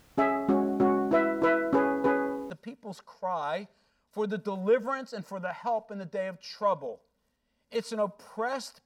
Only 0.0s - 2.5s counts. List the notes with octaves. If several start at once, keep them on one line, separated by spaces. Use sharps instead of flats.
C#4 G#4 E5
G#3 C#4 F#4
G#3 C#4 F#4
E4 B4 E5
E4 B4 E5
C#4 G#4 B4
C#4 G#4 B4